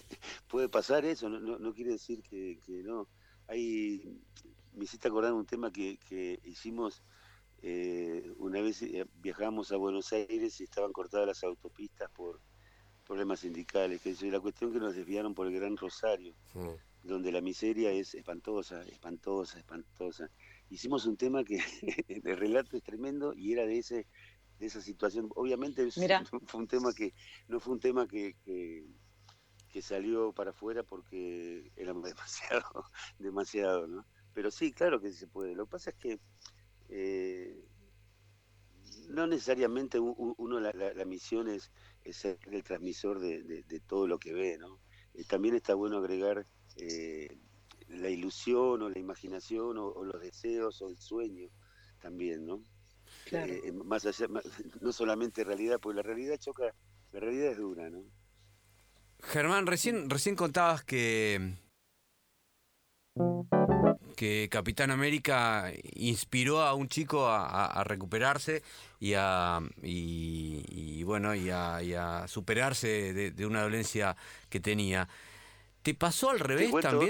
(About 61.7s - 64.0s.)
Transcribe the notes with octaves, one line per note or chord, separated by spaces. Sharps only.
B2 F3
D3 F#3 A3 B4 D5 G5
C#2 C#3 F#3 G#3 G4 A5
E3 G#3 C#4 D5 E5